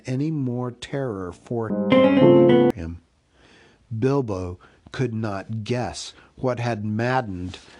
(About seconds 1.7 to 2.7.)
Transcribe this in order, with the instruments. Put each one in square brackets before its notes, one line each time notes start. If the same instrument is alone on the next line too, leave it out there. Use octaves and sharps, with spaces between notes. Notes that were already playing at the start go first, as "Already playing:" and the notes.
Already playing: [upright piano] G#2 G3
[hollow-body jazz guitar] C4
C#4
[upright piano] C#3 F3 A3 [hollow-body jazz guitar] C4
[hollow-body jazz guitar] B3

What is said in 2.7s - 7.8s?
him. Bilbo could not guess what had maddened